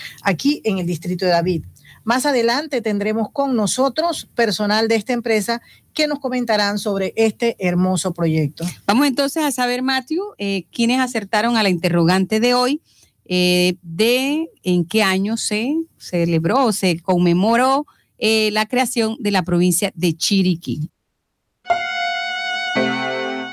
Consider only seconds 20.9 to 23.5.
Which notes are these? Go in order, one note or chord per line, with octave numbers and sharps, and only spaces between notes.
F5 F#5
C3 A3 C4